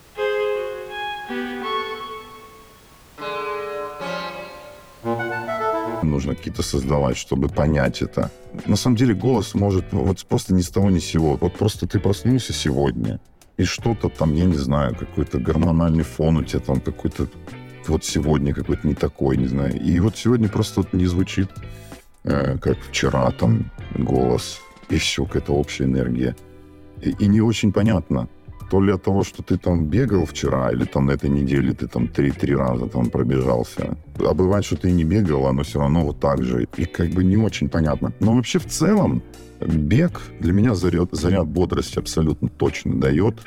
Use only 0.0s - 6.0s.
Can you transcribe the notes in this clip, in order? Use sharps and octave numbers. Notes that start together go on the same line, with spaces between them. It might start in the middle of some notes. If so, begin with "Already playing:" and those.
G#4 C5
F#4
G#5
B3 G4
A4 C#6
D3 G#3
F3 G3 C#4
A#2
F#5
A5
E5
A4
E4
A#2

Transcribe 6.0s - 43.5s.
нужно какие-то создавать, чтобы понять это. На самом деле голос может вот просто ни с того ни с сего. Вот просто ты проснулся сегодня, и что-то там, я не знаю, какой-то гормональный фон у тебя там какой-то вот сегодня какой-то не такой, не знаю. И вот сегодня просто вот не звучит, э, как вчера там голос, и все, какая-то общая энергия. И, и не очень понятно, то ли от того, что ты там бегал вчера, или там на этой неделе ты там три-три раза там пробежался. А бывает, что ты не бегал, оно все равно вот так же. И как бы не очень понятно. Но вообще в целом бег для меня заряд, заряд бодрости абсолютно точно дает.